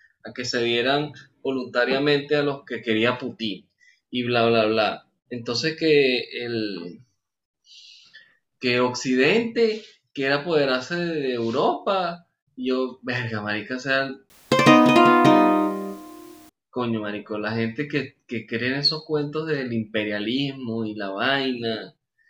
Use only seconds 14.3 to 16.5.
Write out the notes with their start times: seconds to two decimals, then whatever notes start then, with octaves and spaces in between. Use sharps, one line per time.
14.52 C5
14.59 D5
14.66 B3 D#4 D#5
14.86 D#4 D#5
14.96 F4 F5
15.05 B3
15.24 G3 D#4 D#5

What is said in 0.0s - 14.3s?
a que se dieran voluntariamente a los que quería Putin y bla, bla, bla. Entonces que el que Occidente quiera apoderarse de Europa. Y yo, verga, marica, o sea,